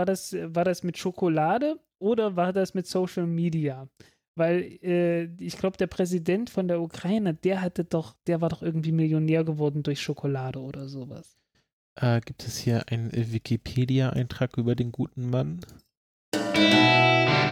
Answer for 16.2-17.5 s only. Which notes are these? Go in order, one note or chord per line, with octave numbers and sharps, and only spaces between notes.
G2
G#2 E4
B2
D3 G3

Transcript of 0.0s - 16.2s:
War das, war das mit Schokolade oder war das mit Social Media? Weil äh, ich glaube, der Präsident von der Ukraine, der hatte doch, der war doch irgendwie Millionär geworden durch Schokolade oder sowas. Äh, gibt es hier einen äh, Wikipedia-Eintrag über den guten Mann?